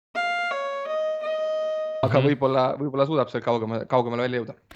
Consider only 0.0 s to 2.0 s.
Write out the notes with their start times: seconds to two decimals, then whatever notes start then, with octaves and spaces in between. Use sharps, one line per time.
0.15 F5
0.51 C#5
0.87 D#5
1.23 D#5